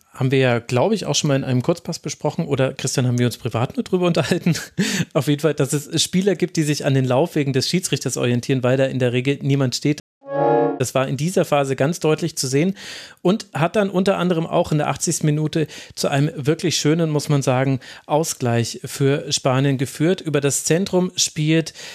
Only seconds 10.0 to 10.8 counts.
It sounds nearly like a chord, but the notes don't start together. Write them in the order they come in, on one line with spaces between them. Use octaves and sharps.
C#4 D3 D#3 F4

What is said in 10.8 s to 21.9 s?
Das war in dieser Phase ganz deutlich zu sehen und hat dann unter anderem auch in der 80. Minute zu einem wirklich schönen, muss man sagen, Ausgleich für Spanien geführt. Über das Zentrum spielt